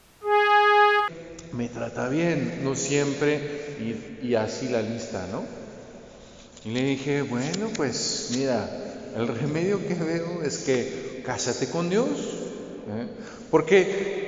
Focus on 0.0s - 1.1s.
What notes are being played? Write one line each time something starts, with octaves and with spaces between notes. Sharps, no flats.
G#4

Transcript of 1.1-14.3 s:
me trata bien, no siempre, y, así la lista, ¿no? Y le dije, bueno, pues mira, el remedio que veo es que cásate con Dios, ¿eh? porque